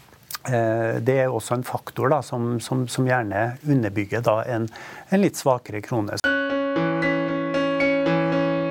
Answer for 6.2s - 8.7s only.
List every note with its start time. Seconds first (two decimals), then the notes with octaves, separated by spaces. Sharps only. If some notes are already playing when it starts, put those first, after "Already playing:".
6.24 C#4 F#6
6.50 C#4
6.76 E3
7.02 C#4 B6
7.28 C#4
7.54 C#4
7.80 C#4 C#7
8.06 E3
8.32 C#4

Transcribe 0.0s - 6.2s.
det er også en faktor da, som, som, som, gjerne underbygger da, en, en, litt svakere krone.